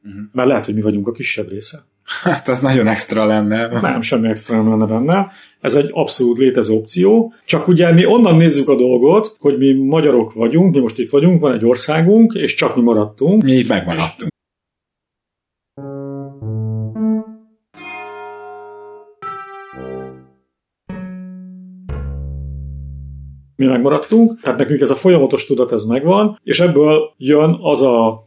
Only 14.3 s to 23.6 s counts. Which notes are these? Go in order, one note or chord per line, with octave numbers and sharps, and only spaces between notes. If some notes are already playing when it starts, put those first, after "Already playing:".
C#3
A2
A3
G#2 F4
G4 E6
C2
F#3
C#2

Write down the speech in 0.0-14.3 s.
Uh-huh. Mert lehet, hogy mi vagyunk a kisebb része. Hát az nagyon extra lenne. Nem, semmi extra nem lenne benne. Ez egy abszolút létező opció, csak ugye mi onnan nézzük a dolgot, hogy mi magyarok vagyunk, mi most itt vagyunk, van egy országunk, és csak mi maradtunk. Mi megmaradtunk.